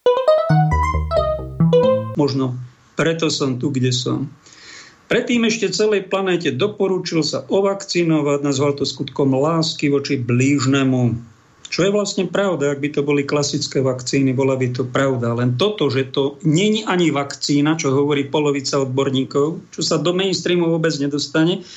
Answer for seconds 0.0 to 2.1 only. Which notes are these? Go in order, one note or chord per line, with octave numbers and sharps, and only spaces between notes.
B4
C5
D#5
E5
D#3 F#5
D#2 B5
C6
D#2
E5
C2 D#5
C2
E3
B4
A2 C5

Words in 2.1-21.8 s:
Možno preto som tu, kde som. Predtým ešte celej planéte doporučil sa ovakcinovať, nazval to skutkom lásky voči blížnemu čo je vlastne pravda, ak by to boli klasické vakcíny, bola by to pravda. Len toto, že to není ani vakcína, čo hovorí polovica odborníkov, čo sa do mainstreamu vôbec nedostane,